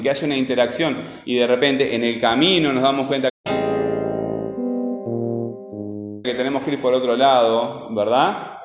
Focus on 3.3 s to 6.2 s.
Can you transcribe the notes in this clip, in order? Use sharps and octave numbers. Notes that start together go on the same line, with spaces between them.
A1 G3 G#3 C4
B3
A#2
G#2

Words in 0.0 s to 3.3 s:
que haya una interacción y de repente en el camino nos damos cuenta